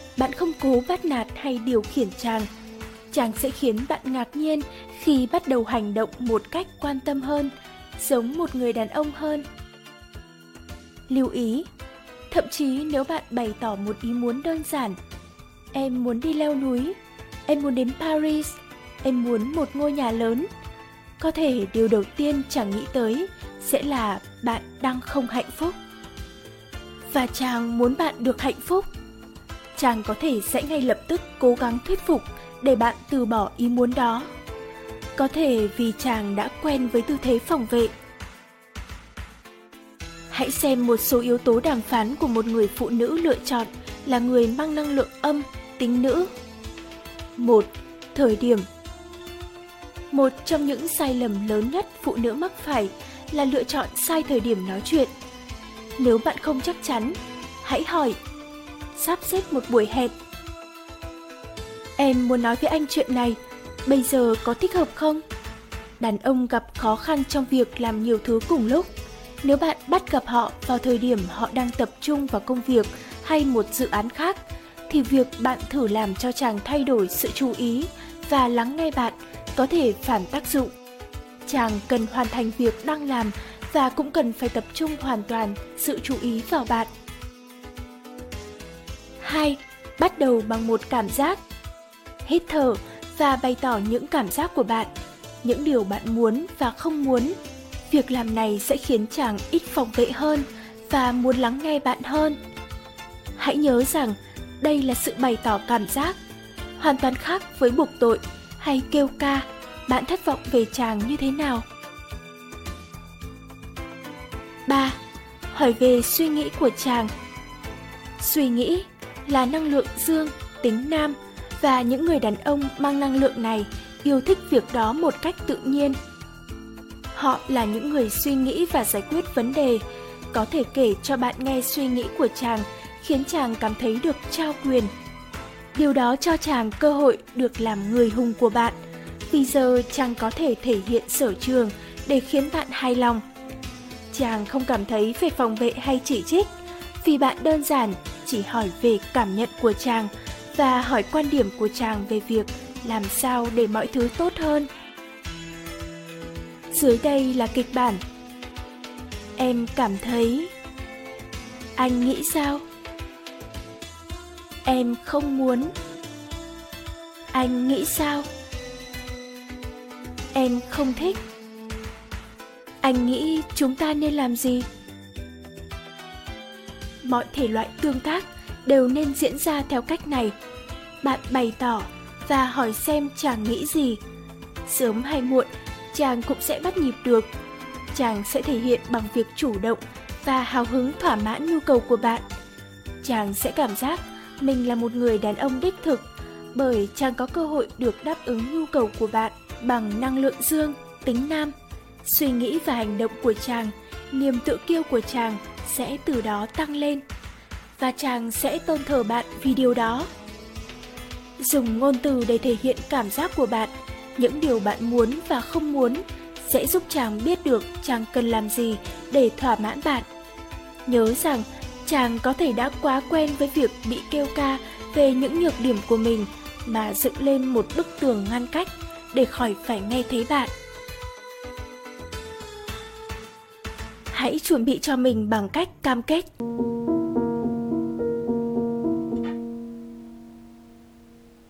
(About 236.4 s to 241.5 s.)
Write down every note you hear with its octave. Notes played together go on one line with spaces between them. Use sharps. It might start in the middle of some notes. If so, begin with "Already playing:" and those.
Already playing: A#3 A#4
A#3
E4
A#3
A#3
E4
A#4
A#3
A#3
E4
A#3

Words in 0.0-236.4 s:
bạn không cố bắt nạt hay điều khiển chàng chàng sẽ khiến bạn ngạc nhiên khi bắt đầu hành động một cách quan tâm hơn, giống một người đàn ông hơn. Lưu ý, thậm chí nếu bạn bày tỏ một ý muốn đơn giản, em muốn đi leo núi, em muốn đến paris, em muốn một ngôi nhà lớn có thể điều đầu tiên chàng nghĩ tới sẽ là bạn đang không hạnh phúc. Và chàng muốn bạn được hạnh phúc, chàng có thể sẽ ngay lập tức cố gắng thuyết phục để bạn từ bỏ ý muốn đó. Có thể vì chàng đã quen với tư thế phòng vệ. Hãy xem một số yếu tố đàm phán của một người phụ nữ lựa chọn là người mang năng lượng âm, tính nữ. Một, thời điểm một trong những sai lầm lớn nhất phụ nữ mắc phải là lựa chọn sai thời điểm nói chuyện. Nếu bạn không chắc chắn, hãy hỏi. Sắp xếp một buổi hẹn. Em muốn nói với anh chuyện này, bây giờ có thích hợp không? Đàn ông gặp khó khăn trong việc làm nhiều thứ cùng lúc. Nếu bạn bắt gặp họ vào thời điểm họ đang tập trung vào công việc hay một dự án khác, thì việc bạn thử làm cho chàng thay đổi sự chú ý và lắng nghe bạn có thể phản tác dụng. Chàng cần hoàn thành việc đang làm và cũng cần phải tập trung hoàn toàn sự chú ý vào bạn. 2. Bắt đầu bằng một cảm giác. Hít thở và bày tỏ những cảm giác của bạn, những điều bạn muốn và không muốn. Việc làm này sẽ khiến chàng ít phòng vệ hơn và muốn lắng nghe bạn hơn. Hãy nhớ rằng đây là sự bày tỏ cảm giác, hoàn toàn khác với buộc tội hay kêu ca, bạn thất vọng về chàng như thế nào? 3. Hỏi về suy nghĩ của chàng. Suy nghĩ là năng lượng dương, tính nam và những người đàn ông mang năng lượng này yêu thích việc đó một cách tự nhiên. Họ là những người suy nghĩ và giải quyết vấn đề, có thể kể cho bạn nghe suy nghĩ của chàng khiến chàng cảm thấy được trao quyền Điều đó cho chàng cơ hội được làm người hùng của bạn, vì giờ chàng có thể thể hiện sở trường để khiến bạn hài lòng. Chàng không cảm thấy phải phòng vệ hay chỉ trích, vì bạn đơn giản chỉ hỏi về cảm nhận của chàng và hỏi quan điểm của chàng về việc làm sao để mọi thứ tốt hơn. Dưới đây là kịch bản. Em cảm thấy anh nghĩ sao? Em không muốn. Anh nghĩ sao? Em không thích. Anh nghĩ chúng ta nên làm gì? Mọi thể loại tương tác đều nên diễn ra theo cách này. Bạn bày tỏ và hỏi xem chàng nghĩ gì. Sớm hay muộn, chàng cũng sẽ bắt nhịp được. Chàng sẽ thể hiện bằng việc chủ động và hào hứng thỏa mãn nhu cầu của bạn. Chàng sẽ cảm giác mình là một người đàn ông đích thực bởi chàng có cơ hội được đáp ứng nhu cầu của bạn bằng năng lượng dương, tính nam. Suy nghĩ và hành động của chàng, niềm tự kiêu của chàng sẽ từ đó tăng lên và chàng sẽ tôn thờ bạn vì điều đó. Dùng ngôn từ để thể hiện cảm giác của bạn, những điều bạn muốn và không muốn sẽ giúp chàng biết được chàng cần làm gì để thỏa mãn bạn. Nhớ rằng chàng có thể đã quá quen với việc bị kêu ca về những nhược điểm của mình mà dựng lên một bức tường ngăn cách để khỏi phải nghe thấy bạn. Hãy chuẩn bị cho mình bằng cách cam kết